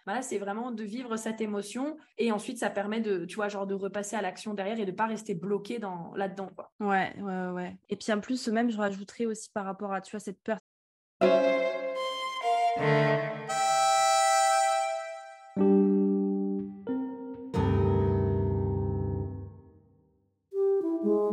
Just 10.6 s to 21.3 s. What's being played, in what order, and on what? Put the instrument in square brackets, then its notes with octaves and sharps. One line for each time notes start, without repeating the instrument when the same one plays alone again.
[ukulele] C#4 F4 E5 [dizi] C5
[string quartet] C6
A#4 F5
D3 D#3 A3
[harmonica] E5 G5
[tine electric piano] G3 D4 G4
C4 A#4
[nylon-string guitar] D2 G2 C3 D#3 A#4
[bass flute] G4
E4
G#3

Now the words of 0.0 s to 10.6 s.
Bah là c'est vraiment de vivre cette émotion et ensuite ça permet de tu vois genre de repasser à l'action derrière et de pas rester bloqué dans là-dedans quoi. Ouais ouais ouais. Et puis en plus même je rajouterais aussi par rapport à tu vois, cette peur,